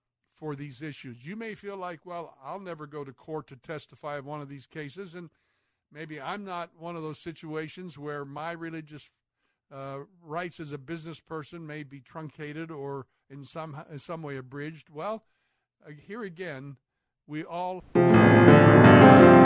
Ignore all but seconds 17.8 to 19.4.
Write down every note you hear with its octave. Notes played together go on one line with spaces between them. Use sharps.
C3 F3
A2
A1
E2
F3
F2
A2 D3
A1
B2
G2
C3 C4
F3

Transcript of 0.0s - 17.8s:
for these issues. You may feel like, well, I'll never go to court to testify of one of these cases, and maybe I'm not one of those situations where my religious uh, rights as a business person may be truncated or in some in some way abridged. Well, uh, here again, we all